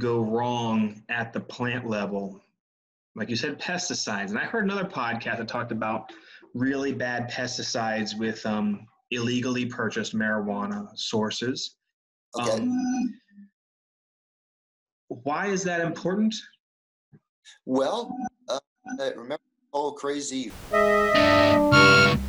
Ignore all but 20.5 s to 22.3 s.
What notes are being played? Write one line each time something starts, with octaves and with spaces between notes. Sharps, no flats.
G#3 D#5 E5
G2 A3 D4
C#2 G2 E4 C#6 F6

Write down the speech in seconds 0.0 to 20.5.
go wrong at the plant level? Like you said, pesticides. And I heard another podcast that talked about really bad pesticides with um, illegally purchased marijuana sources. Okay. Um, why is that important? Well, uh, remember the whole crazy